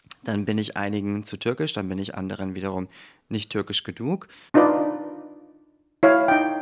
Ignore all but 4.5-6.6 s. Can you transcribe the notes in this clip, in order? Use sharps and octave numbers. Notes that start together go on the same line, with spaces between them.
D4 D#4 F4 B4 D5
E4 C#5 F5
D#4 G5